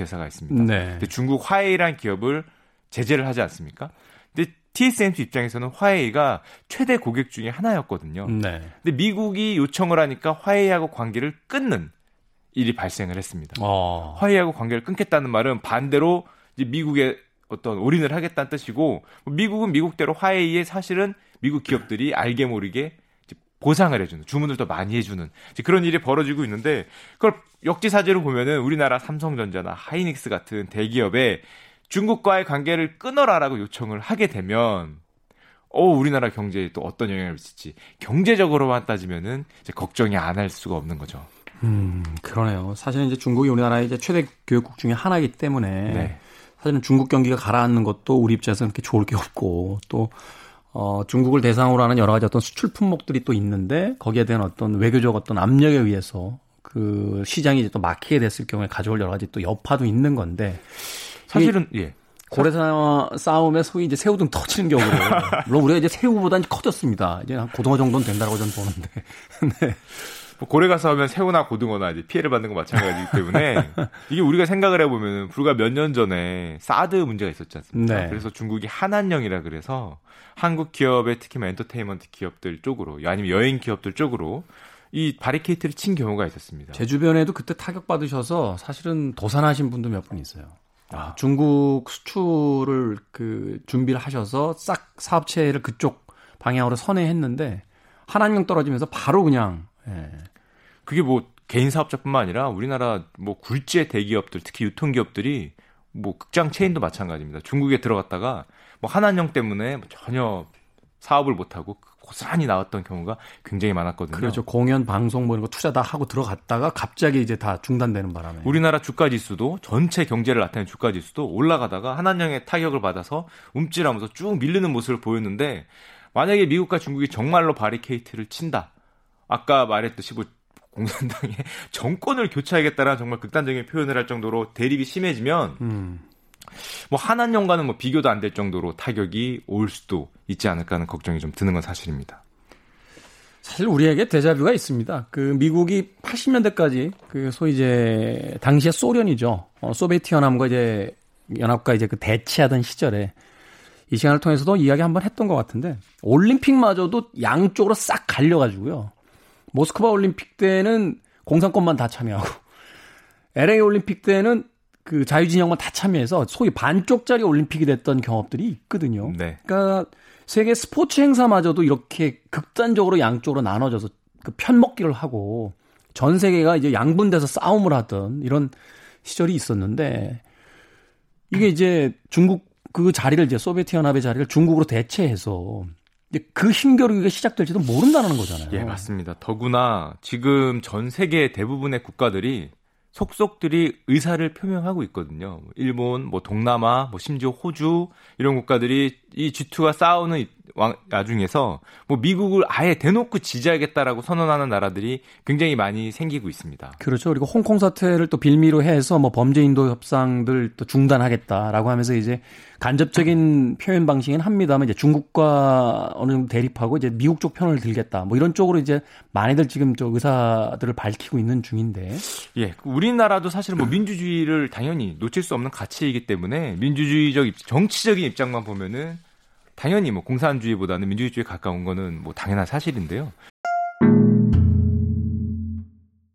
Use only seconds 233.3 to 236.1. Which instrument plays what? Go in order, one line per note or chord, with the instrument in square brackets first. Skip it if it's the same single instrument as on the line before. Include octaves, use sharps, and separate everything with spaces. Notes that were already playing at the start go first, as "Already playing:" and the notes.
[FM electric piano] F5
A#2 D#3 G#3
[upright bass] F2 A3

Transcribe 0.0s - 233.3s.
회사가 있습니다. 네. 근데 중국 화웨이란 기업을 제재를 하지 않습니까? 근데 TSMC 입장에서는 화웨이가 최대 고객 중에 하나였거든요. 네. 근데 미국이 요청을 하니까 화웨이하고 관계를 끊는 일이 발생을 했습니다. 어. 화웨이하고 관계를 끊겠다는 말은 반대로 이제 미국의 어떤 올인을 하겠다는 뜻이고 미국은 미국대로 화웨이에 사실은 미국 기업들이 알게 모르게 보상을 해주는 주문을 더 많이 해주는 그런 일이 벌어지고 있는데 그걸 역지사지로 보면은 우리나라 삼성전자나 하이닉스 같은 대기업에 중국과의 관계를 끊어라라고 요청을 하게 되면 어 우리나라 경제에 또 어떤 영향을 미칠지 경제적으로만 따지면은 이제 걱정이 안할 수가 없는 거죠. 음 그러네요. 사실은 이제 중국이 우리나라의 이제 최대 교육국 중에 하나이기 때문에 네. 사실은 중국 경기가 가라앉는 것도 우리 입장에서는 그렇게 좋을 게 없고 또 어, 중국을 대상으로 하는 여러 가지 어떤 수출 품목들이 또 있는데 거기에 대한 어떤 외교적 어떤 압력에 의해서 그 시장이 이제 또 막히게 됐을 경우에 가져올 여러 가지 또 여파도 있는 건데 사실은 예. 고래사 싸움에 소위 이제 새우등 터치는 경우로 물론 우리가 이제 새우보다 는 커졌습니다. 이제 한 고등어 정도는 된다고 저는 보는데. 네. 뭐 고래가 싸우면 새우나 고등어나 이제 피해를 받는 건 마찬가지이기 때문에 이게 우리가 생각을 해보면 불과 몇년 전에 사드 문제가 있었지 않습니까? 네. 그래서 중국이 한한령이라 그래서 한국 기업의 특히 뭐 엔터테인먼트 기업들 쪽으로 아니면 여행 기업들 쪽으로 이 바리케이트를 친 경우가 있었습니다. 제 주변에도 그때 타격 받으셔서 사실은 도산하신 분도 몇분 있어요. 아. 중국 수출을 그 준비를 하셔서 싹 사업체를 그쪽 방향으로 선회했는데 한한령 떨어지면서 바로 그냥 예. 그게 뭐 개인 사업자뿐만 아니라 우리나라 뭐 굴지의 대기업들 특히 유통기업들이 뭐 극장 체인도 마찬가지입니다. 중국에 들어갔다가 뭐 한한령 때문에 뭐 전혀 사업을 못하고 고스란히 나왔던 경우가 굉장히 많았거든요. 그렇죠. 공연, 방송 뭐 이런 거 투자 다 하고 들어갔다가 갑자기 이제 다 중단되는 바람에. 우리나라 주가 지수도 전체 경제를 나타내는 주가 지수도 올라가다가 한한령의 타격을 받아서 움찔하면서 쭉 밀리는 모습을 보였는데 만약에 미국과 중국이 정말로 바리케이트를 친다. 아까 말했듯이 뭐 공산당의 정권을 교체하겠다라는 정말 극단적인 표현을 할 정도로 대립이 심해지면 음. 뭐 한한령과는 뭐 비교도 안될 정도로 타격이 올 수도 있지 않을까 하는 걱정이 좀 드는 건 사실입니다. 사실 우리에게 데자뷰가 있습니다. 그 미국이 80년대까지 그 소위 이제 당시에 소련이죠. 어, 소비에트 연합과 이제 연합과 이제 그 대치하던 시절에 이 시간을 통해서도 이야기 한번 했던 것 같은데 올림픽마저도 양쪽으로 싹 갈려가지고요. 모스크바 올림픽 때는 공산권만 다 참여하고 LA 올림픽 때는 그 자유진영만 다 참여해서 소위 반쪽짜리 올림픽이 됐던 경험들이 있거든요. 네. 그러니까 세계 스포츠 행사마저도 이렇게 극단적으로 양쪽으로 나눠져서 그 편먹기를 하고 전 세계가 이제 양분돼서 싸움을 하던 이런 시절이 있었는데 이게 이제 중국 그 자리를 이제 소비에트 연합의 자리를 중국으로 대체해서 그 힘겨루기가 시작될지도 모른다는 거잖아요. 예, 맞습니다. 더구나 지금 전 세계 대부분의 국가들이 속속들이 의사를 표명하고 있거든요. 뭐 일본, 뭐 동남아, 뭐 심지어 호주 이런 국가들이 이 G2가 싸우는 와중에서 뭐 미국을 아예 대놓고 지지하겠다라고 선언하는 나라들이 굉장히 많이 생기고 있습니다. 그렇죠. 그리고 홍콩 사태를 또 빌미로 해서 뭐 범죄 인도 협상들 또 중단하겠다라고 하면서 이제 간접적인 표현 방식은 합니다만 이제 중국과 어느 정도 대립하고 이제 미국 쪽 편을 들겠다. 뭐 이런 쪽으로 이제 많이들 지금 저 의사들을 밝히고 있는 중인데. 예. 우리나라도 사실 뭐 민주주의를 당연히 놓칠 수 없는 가치이기 때문에 민주주의적 정치적인 입장만 보면은 당연히 뭐 공산주의보다는 민주주의 에 가까운 거는 뭐 당연한 사실인데요.